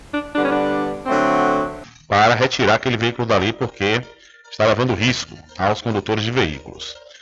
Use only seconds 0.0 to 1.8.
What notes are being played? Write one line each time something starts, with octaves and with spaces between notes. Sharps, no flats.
D4
D3 G3 B3 D4
C#4
D4
D3 F#3 A3 C4